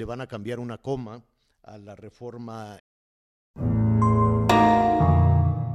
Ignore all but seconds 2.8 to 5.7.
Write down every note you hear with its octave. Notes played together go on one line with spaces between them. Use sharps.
A1 E2
C6
A3 A#3 D#4 F#4
F2 A#2 D3 D#3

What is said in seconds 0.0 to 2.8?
le van a cambiar una coma a la reforma